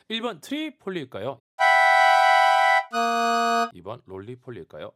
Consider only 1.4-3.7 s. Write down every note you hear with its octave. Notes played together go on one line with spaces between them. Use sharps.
E5 F#5 G5 B5
A#3 D#6 F#6